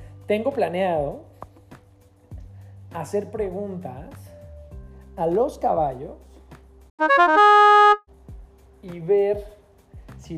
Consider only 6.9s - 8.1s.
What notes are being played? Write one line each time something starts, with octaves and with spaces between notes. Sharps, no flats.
D#4
C#5
F4
D#4
G#4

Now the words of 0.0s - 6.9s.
tengo planeado hacer preguntas a los caballos